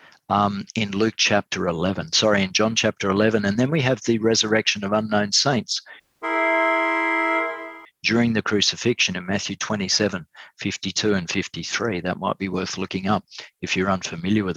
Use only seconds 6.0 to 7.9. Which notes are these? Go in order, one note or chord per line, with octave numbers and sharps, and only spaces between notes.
E4 G#4 A#4 E5 C6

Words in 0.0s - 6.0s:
um, in Luke chapter 11, sorry, in John chapter 11. And then we have the resurrection of unknown saints